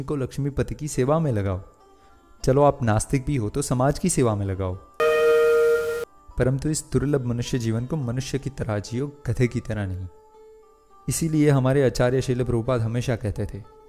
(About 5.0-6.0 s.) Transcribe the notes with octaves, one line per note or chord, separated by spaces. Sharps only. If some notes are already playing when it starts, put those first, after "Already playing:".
Already playing: A#4 D#5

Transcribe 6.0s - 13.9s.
परंतु इस दुर्लभ मनुष्य जीवन को मनुष्य की तरह जियो, गधे की तरह नहीं। इसीलिए हमारे आचार्य शिल प्रभुपाद हमेशा कहते थे,